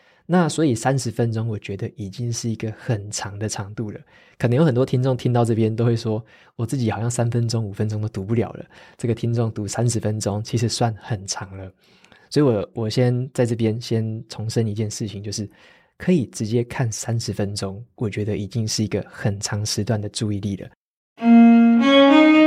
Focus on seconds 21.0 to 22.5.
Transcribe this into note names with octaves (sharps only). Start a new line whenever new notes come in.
A#3
C#4
D#4